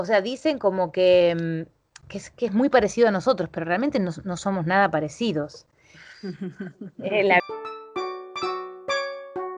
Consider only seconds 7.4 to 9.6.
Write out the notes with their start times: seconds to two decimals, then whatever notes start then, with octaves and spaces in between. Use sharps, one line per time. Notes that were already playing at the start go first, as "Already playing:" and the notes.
Already playing: D6
7.49 A4
7.65 E6
7.96 F#4 D6
8.36 D6
8.42 F#4 E6
8.88 C#5 D6
9.36 F#4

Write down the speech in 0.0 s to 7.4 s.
sea, dicen como que, mm, que, es, que es muy parecido a nosotros, pero realmente no, no somos nada parecidos. Eh, la